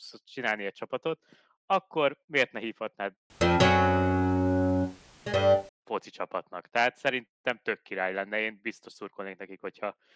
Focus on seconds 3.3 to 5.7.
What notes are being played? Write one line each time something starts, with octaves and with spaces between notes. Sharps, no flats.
F2 F3
F#2 F#3
G#3
G2 G3